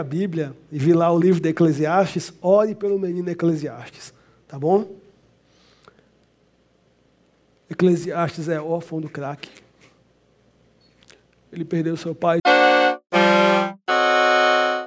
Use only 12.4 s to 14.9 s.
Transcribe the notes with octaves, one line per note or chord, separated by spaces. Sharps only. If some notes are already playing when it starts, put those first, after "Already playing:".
A#3 D4 F#4 C5 D5 F#5
F3 G3
C4 F#4 A4 C#5 D#5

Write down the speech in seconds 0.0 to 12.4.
Bíblia e vir lá o livro de Eclesiastes, ore pelo menino Eclesiastes. Tá bom? Eclesiastes é órfão do crack. Ele perdeu seu pai